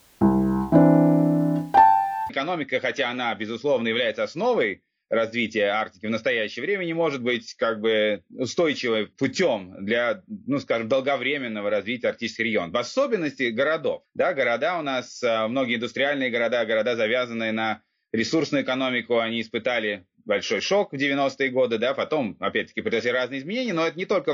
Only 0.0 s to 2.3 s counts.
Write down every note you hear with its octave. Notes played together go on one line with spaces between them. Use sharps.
C2
E3 C4 D4
G5 A5